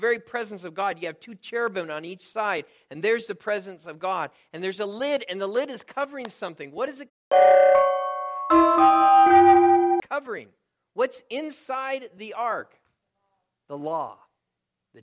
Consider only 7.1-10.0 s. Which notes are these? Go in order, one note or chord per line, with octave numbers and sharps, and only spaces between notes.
C#5 D5 F#5
C#6
E4 D#5 C6 E6
G5 D#6
F4 G6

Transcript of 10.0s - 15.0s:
covering? What's inside the ark? The law, the